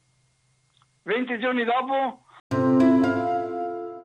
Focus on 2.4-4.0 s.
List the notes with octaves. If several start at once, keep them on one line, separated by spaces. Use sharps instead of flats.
C3 F4 A4 E6
E4
F5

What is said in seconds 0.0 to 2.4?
20 giorni dopo,